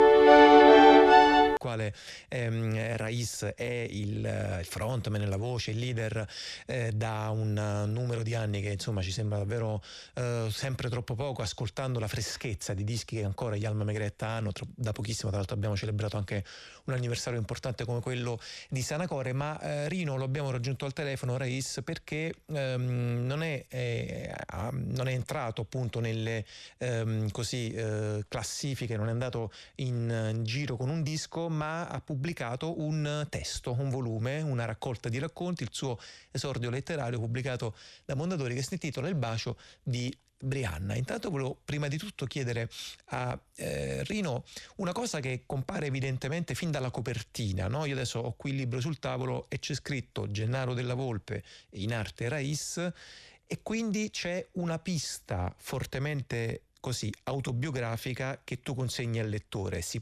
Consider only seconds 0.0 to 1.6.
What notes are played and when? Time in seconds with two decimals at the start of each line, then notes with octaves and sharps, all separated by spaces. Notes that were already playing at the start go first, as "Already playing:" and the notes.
Already playing: D4 F#4 A4
0.26 D5 F#5
0.66 E5 G5
1.07 F#5 A5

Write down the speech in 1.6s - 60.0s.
quale ehm, Rais è il, il frontman, la voce, il leader eh, da un numero di anni che insomma ci sembra davvero eh, sempre troppo poco, ascoltando la freschezza di dischi che ancora gli Alma Megretta hanno, tro- da pochissimo tra l'altro abbiamo celebrato anche un anniversario importante come quello di Sanacore, ma eh, Rino lo abbiamo raggiunto al telefono, Rais, perché ehm, non, è, eh, non, è, entrato appunto nelle ehm, così, eh, classifiche, non è andato in, in, giro con un disco, ma ha pubblicato un testo, un volume, una raccolta di racconti, il suo esordio letterario pubblicato da Mondadori che si intitola Il bacio di Brianna. Intanto volevo prima di tutto chiedere a eh, Rino una cosa che compare evidentemente fin dalla copertina. No? Io adesso ho qui il libro sul tavolo e c'è scritto Gennaro della Volpe in arte Rais e quindi c'è una pista fortemente così autobiografica che tu consegni al lettore. Si